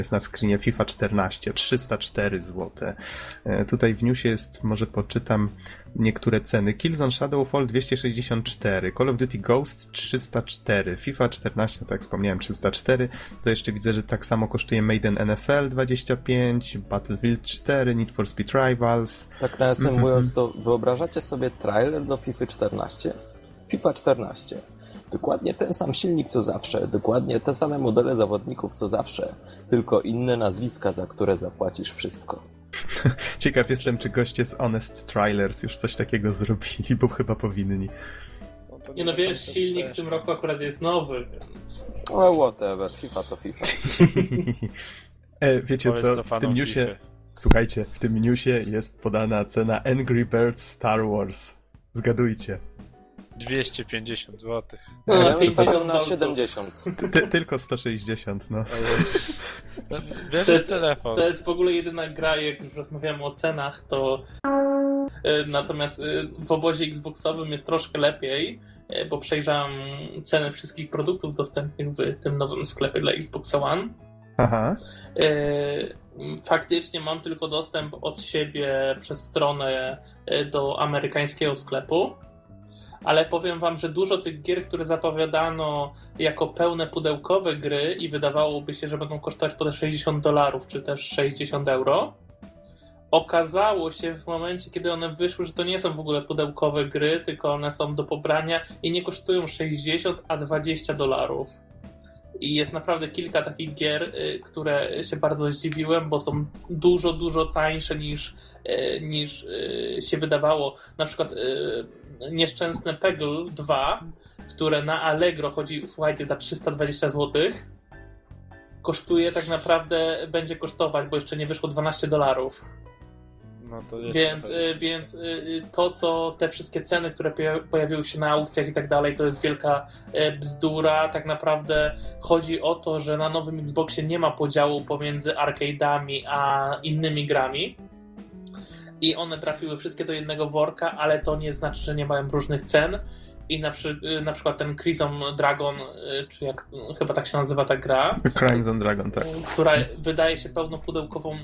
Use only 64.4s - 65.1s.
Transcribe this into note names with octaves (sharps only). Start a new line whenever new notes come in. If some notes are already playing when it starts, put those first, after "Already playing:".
C#4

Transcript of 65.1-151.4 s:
y, natomiast y, w obozie Xboxowym jest troszkę lepiej, y, bo przejrzałem ceny wszystkich produktów dostępnych w tym nowym sklepie dla Xbox One. Aha. Faktycznie mam tylko dostęp od siebie przez stronę do amerykańskiego sklepu ale powiem wam, że dużo tych gier, które zapowiadano jako pełne pudełkowe gry i wydawałoby się, że będą kosztować po 60 dolarów, czy też 60 euro, okazało się w momencie, kiedy one wyszły, że to nie są w ogóle pudełkowe gry, tylko one są do pobrania i nie kosztują 60, a 20 dolarów. I jest naprawdę kilka takich gier, y, które się bardzo zdziwiłem, bo są dużo, dużo tańsze niż, y, niż y, się wydawało. Na przykład nieszczęsne Peggle 2, które na Allegro chodzi, słuchajcie, za 320 zł, kosztuje tak naprawdę, będzie kosztować, bo jeszcze nie wyszło 12 dolarów. No więc, y, więc y, to, co te wszystkie ceny, które pojawiły się na aukcjach i tak dalej, to jest wielka y, bzdura. Tak naprawdę chodzi o to, że na nowym Xboxie nie ma podziału pomiędzy arcade'ami a innymi grami i one trafiły wszystkie do jednego worka, ale to nie znaczy, że nie mają różnych cen. I na, przy, na przykład ten Crimson Dragon, y, czy jak chyba tak się nazywa ta gra. Crimson Dragon, tak. Która wydaje się pełnopudełkową